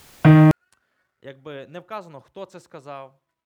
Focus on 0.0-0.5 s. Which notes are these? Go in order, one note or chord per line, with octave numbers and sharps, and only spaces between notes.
D#3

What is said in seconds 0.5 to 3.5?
якби не вказано, хто це сказав,